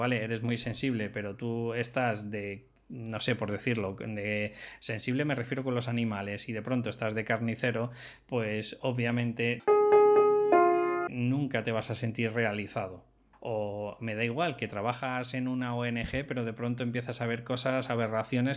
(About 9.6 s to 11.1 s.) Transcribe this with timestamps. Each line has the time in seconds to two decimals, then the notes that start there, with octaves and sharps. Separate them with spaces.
9.68 G#4
9.92 G#4
10.16 G#4
10.52 F4